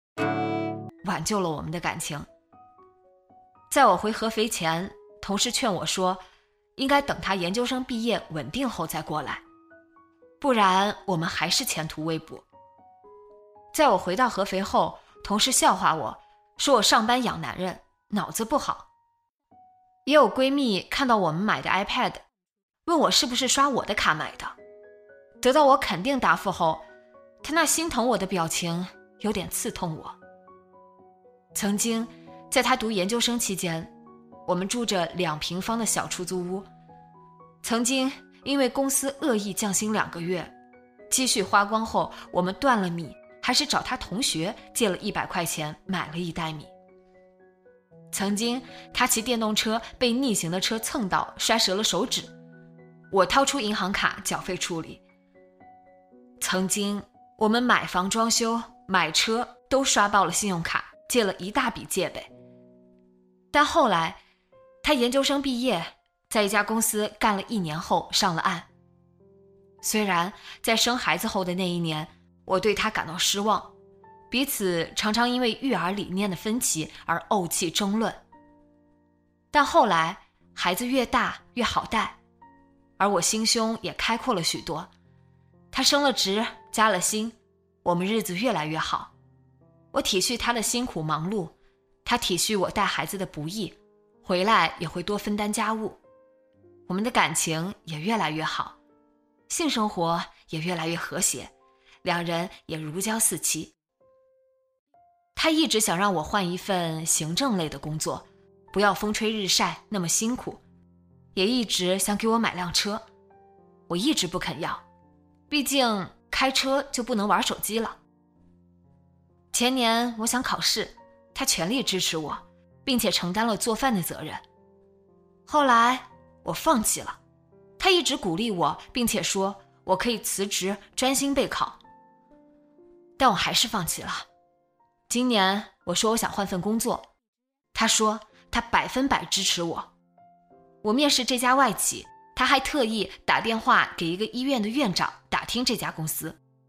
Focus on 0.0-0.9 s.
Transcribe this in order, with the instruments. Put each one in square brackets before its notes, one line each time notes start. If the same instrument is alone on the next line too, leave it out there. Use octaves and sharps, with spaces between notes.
[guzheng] A2 D3 F#3 [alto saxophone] E4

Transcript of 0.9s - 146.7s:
挽救了我们的感情。在我回合肥前，同事劝我说，应该等他研究生毕业稳定后再过来，不然我们还是前途未卜。在我回到合肥后，同事笑话我说我上班养男人，脑子不好。也有闺蜜看到我们买的 iPad，问我是不是刷我的卡买的。得到我肯定答复后，她那心疼我的表情有点刺痛我。曾经，在他读研究生期间，我们住着两平方的小出租屋。曾经因为公司恶意降薪两个月，积蓄花光后，我们断了米，还是找他同学借了一百块钱买了一袋米。曾经，他骑电动车被逆行的车蹭到，摔折了手指，我掏出银行卡缴费处理。曾经，我们买房、装修、买车都刷爆了信用卡，借了一大笔借呗。但后来，他研究生毕业，在一家公司干了一年后上了岸。虽然在生孩子后的那一年，我对他感到失望。彼此常常因为育儿理念的分歧而怄气争论，但后来孩子越大越好带，而我心胸也开阔了许多。他升了职，加了薪，我们日子越来越好。我体恤他的辛苦忙碌，他体恤我带孩子的不易，回来也会多分担家务。我们的感情也越来越好，性生活也越来越和谐，两人也如胶似漆。他一直想让我换一份行政类的工作，不要风吹日晒那么辛苦，也一直想给我买辆车，我一直不肯要，毕竟开车就不能玩手机了。前年我想考试，他全力支持我，并且承担了做饭的责任。后来我放弃了，他一直鼓励我，并且说我可以辞职专心备考。但我还是放弃了。今年我说我想换份工作，他说他百分百支持我。我面试这家外企，他还特意打电话给一个医院的院长打听这家公司，